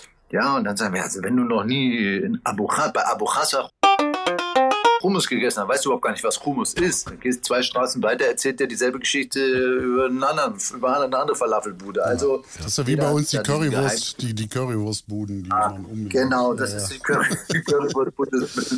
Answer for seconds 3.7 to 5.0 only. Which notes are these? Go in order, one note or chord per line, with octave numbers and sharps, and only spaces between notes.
G4
D4
F#4
F3
F4
C4
G#4
A#4